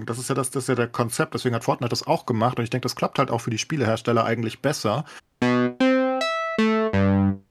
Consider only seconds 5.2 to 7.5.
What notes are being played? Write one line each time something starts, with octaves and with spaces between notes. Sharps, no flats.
B2
C4
E5
A3
G2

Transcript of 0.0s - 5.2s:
Das ist ja das, das ist ja der Konzept. Deswegen hat Fortnite das auch gemacht und ich denke, das klappt halt auch für die Spielehersteller eigentlich besser,